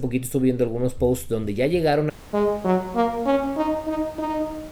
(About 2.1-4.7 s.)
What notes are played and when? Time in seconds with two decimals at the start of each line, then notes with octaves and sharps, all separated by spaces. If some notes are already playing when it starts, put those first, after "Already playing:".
2.34 G#3
2.65 F#3
2.95 A#3
3.26 C#4
3.57 D#4
3.87 D#4
4.18 D#4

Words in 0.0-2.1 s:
poquito estuve viendo algunos posts donde ya llegaron